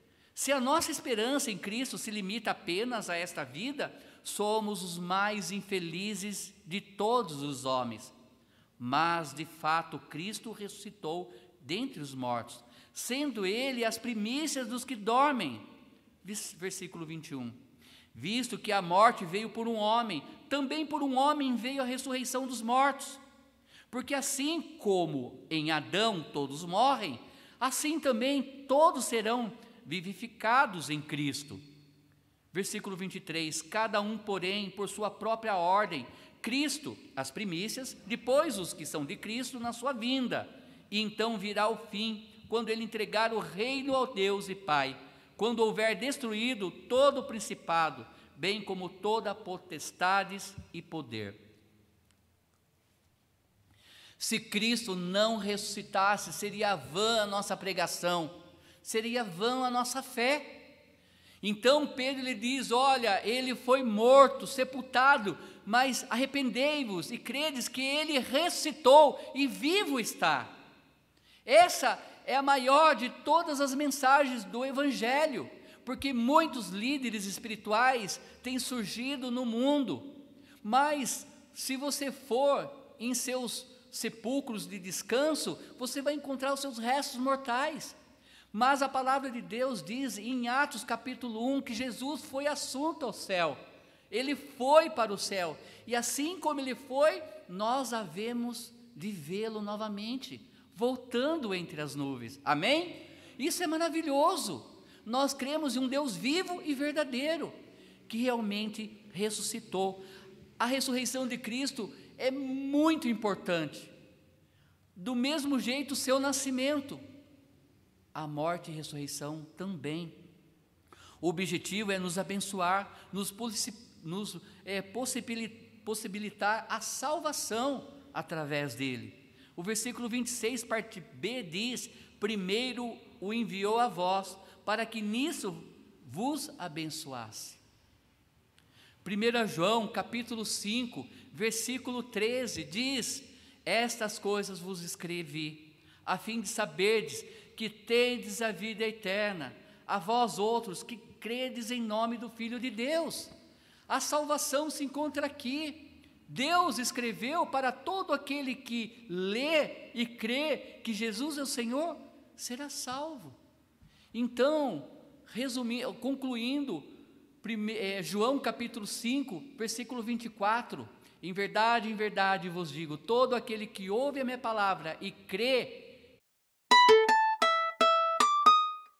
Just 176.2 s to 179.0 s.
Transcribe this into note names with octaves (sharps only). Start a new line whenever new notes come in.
B5
A4
A5
E5
E5
D6
D#6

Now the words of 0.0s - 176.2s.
Se a nossa esperança em Cristo se limita apenas a esta vida, somos os mais infelizes de todos os homens. Mas, de fato, Cristo ressuscitou dentre os mortos, sendo Ele as primícias dos que dormem. Versículo 21. Visto que a morte veio por um homem, também por um homem veio a ressurreição dos mortos. Porque assim como em Adão todos morrem, assim também todos serão vivificados em Cristo. Versículo 23: Cada um, porém, por sua própria ordem, Cristo, as primícias, depois os que são de Cristo na sua vinda. E então virá o fim, quando ele entregar o reino ao Deus e Pai, quando houver destruído todo o principado, bem como toda potestades e poder. Se Cristo não ressuscitasse, seria vã a nossa pregação, seria vã a nossa fé. Então Pedro lhe diz: Olha, ele foi morto, sepultado, mas arrependei-vos e credes que ele ressuscitou e vivo está. Essa é a maior de todas as mensagens do Evangelho, porque muitos líderes espirituais têm surgido no mundo, mas se você for em seus sepulcros de descanso, você vai encontrar os seus restos mortais. Mas a palavra de Deus diz em Atos capítulo 1 que Jesus foi assunto ao céu. Ele foi para o céu. E assim como ele foi, nós havemos de vê-lo novamente, voltando entre as nuvens. Amém? Isso é maravilhoso. Nós cremos em um Deus vivo e verdadeiro, que realmente ressuscitou. A ressurreição de Cristo é muito importante. Do mesmo jeito, seu nascimento, a morte e a ressurreição também. O objetivo é nos abençoar, nos, nos é, possibilitar a salvação através dele. O versículo 26, parte B, diz: Primeiro o enviou a vós, para que nisso vos abençoasse. 1 João capítulo 5, versículo 13 diz: Estas coisas vos escrevi, a fim de saberdes que tendes a vida eterna, a vós outros que credes em nome do Filho de Deus. A salvação se encontra aqui. Deus escreveu para todo aquele que lê e crê que Jesus é o Senhor, será salvo. Então, resumindo, concluindo, é, João capítulo 5, versículo 24: Em verdade, em verdade vos digo: todo aquele que ouve a minha palavra e crê